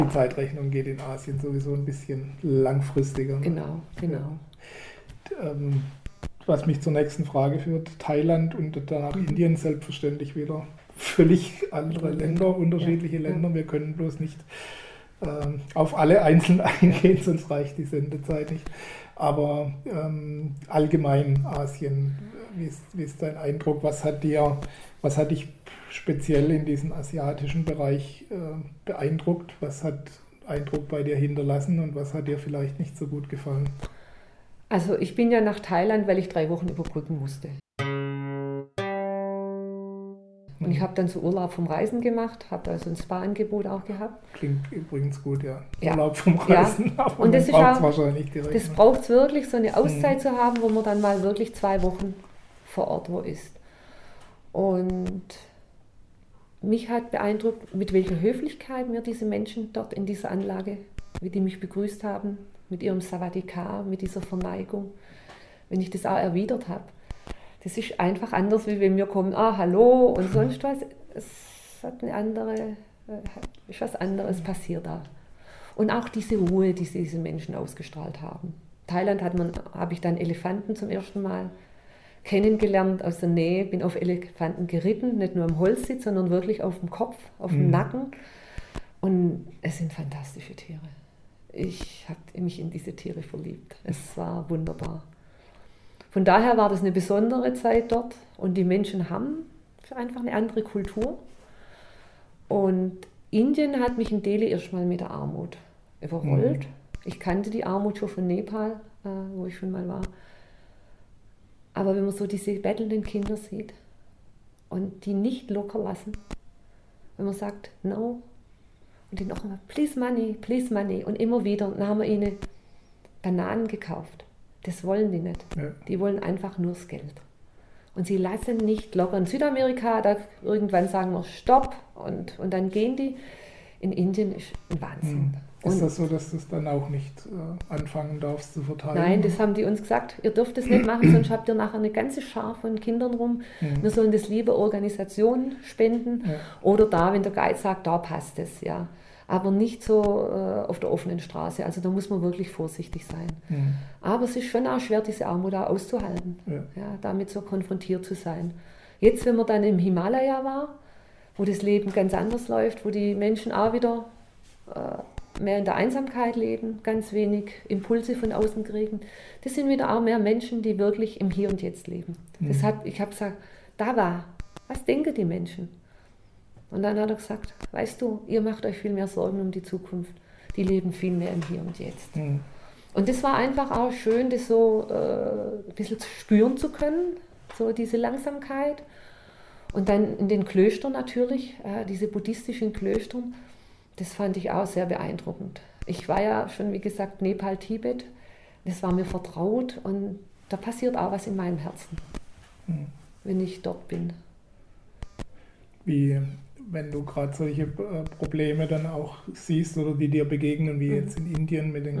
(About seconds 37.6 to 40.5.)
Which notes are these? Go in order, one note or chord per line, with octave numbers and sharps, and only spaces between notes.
C#3
G3